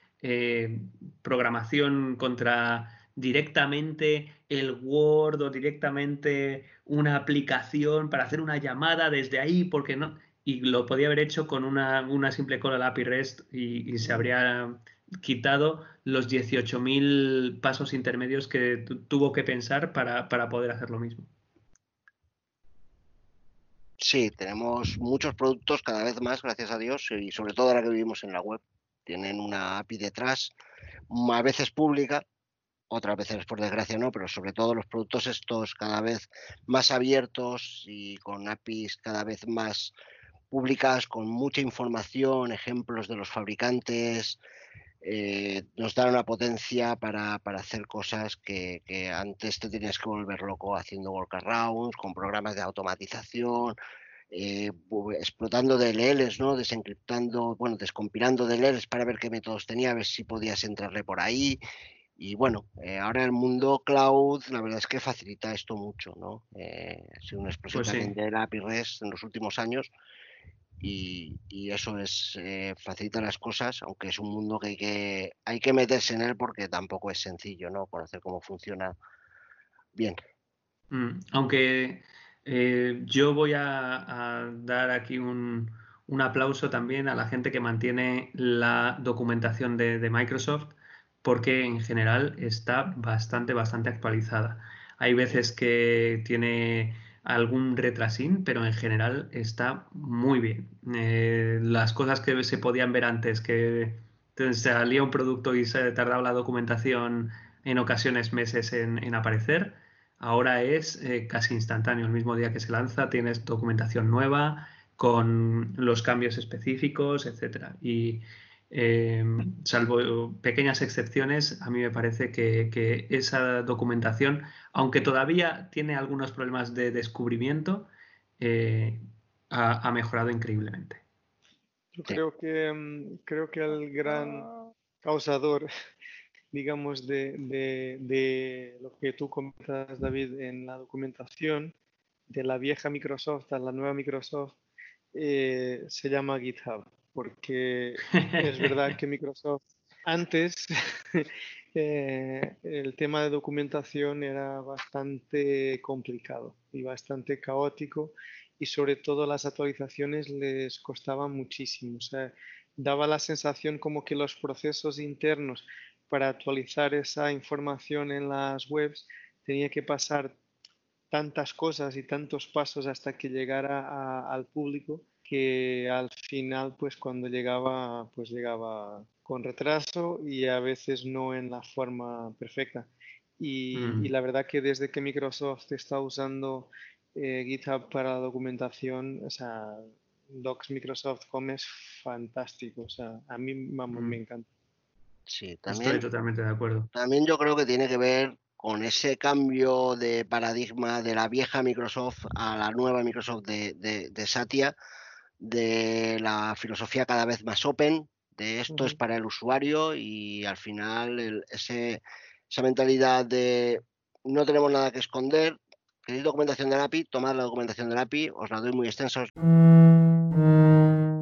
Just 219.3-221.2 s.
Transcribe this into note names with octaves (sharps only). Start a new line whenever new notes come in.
E3
D#3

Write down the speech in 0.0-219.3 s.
eh, programación contra directamente el Word o directamente una aplicación para hacer una llamada desde ahí, porque no. Y lo podía haber hecho con una, simple cola de API REST y, se habría quitado los 18.000 pasos intermedios que tu- tuvo que pensar para, para poder hacer lo mismo. Sí, tenemos muchos productos cada vez más, gracias a Dios, y sobre todo ahora que vivimos en la web. Tienen una API detrás, mm, a veces pública, otras veces por desgracia no, pero sobre todo los productos estos cada vez más abiertos y con APIs cada vez más públicas, con mucha información, ejemplos de los fabricantes, eh, nos dan una potencia para, hacer cosas que, antes te tenías que volver loco haciendo workarounds, con programas de automatización, eh, explotando DLLs, ¿no? Desencriptando, bueno, descompilando DLLs para ver qué métodos tenía, a ver si podías entrarle por ahí. Y bueno, eh, ahora el mundo cloud, la verdad es que facilita esto mucho, ¿no? ha sido una explosión pues también de la API REST en los últimos años y, eso es eh, facilita las cosas, aunque es un mundo que hay, que hay que meterse en él porque tampoco es sencillo, ¿no? Conocer cómo funciona bien. Mm, aunque eh, yo voy a, dar aquí un, aplauso también a la gente que mantiene la documentación de, de Microsoft porque en general está bastante, bastante actualizada. Hay veces que tiene algún retrasín, pero en general está muy bien. Eh, las cosas que se podían ver antes, que salía un producto y se tardaba la documentación en ocasiones meses en, aparecer, ahora es eh, casi instantáneo. El mismo día que se lanza tienes documentación nueva con los cambios específicos, etcétera. Y eh, salvo pequeñas excepciones, a mí me parece que, esa documentación, aunque todavía tiene algunos problemas de descubrimiento, eh, ha, mejorado increíblemente. Yo creo que, mm, creo que el gran causador, digamos, de, lo que tú comentas, David, en la documentación de la vieja Microsoft a la nueva Microsoft, eh, se llama GitHub porque es verdad que Microsoft antes eh, el tema de documentación era bastante complicado y bastante caótico y sobre todo las actualizaciones les costaban muchísimo. O sea, daba la sensación como que los procesos internos para actualizar esa información en las webs tenía que pasar tantas cosas y tantos pasos hasta que llegara al público que al final, pues cuando llegaba, pues llegaba con retraso y a veces no en la forma perfecta. Y, mm. la verdad que desde que Microsoft está usando eh, GitHub para la documentación, o sea, Docs Microsoft Com es fantástico. O sea, a mí vamos, me mm. encanta. Sí, también. Estoy totalmente de acuerdo. También yo creo que tiene que ver con ese cambio de paradigma de la vieja Microsoft a la nueva Microsoft de, de Satya, de la filosofía cada vez más open, de esto es para el usuario y al final ese, esa mentalidad de no tenemos nada que esconder, queréis documentación del API, tomad la documentación del API, os la doy muy extensa, os